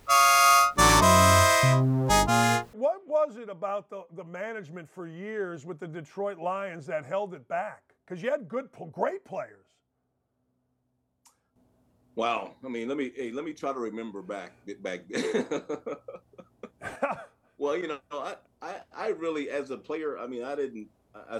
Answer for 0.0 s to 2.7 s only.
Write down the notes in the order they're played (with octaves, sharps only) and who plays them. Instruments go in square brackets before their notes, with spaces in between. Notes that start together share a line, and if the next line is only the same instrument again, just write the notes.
[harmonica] C#5 F5 D#6
[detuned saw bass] A1 [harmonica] D3 F#3 D5
[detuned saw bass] F#2 [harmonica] E4 C5 D#5
[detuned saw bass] C3
[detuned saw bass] G1 [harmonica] D#4 G#4
[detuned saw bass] A#2 [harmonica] F4 G#4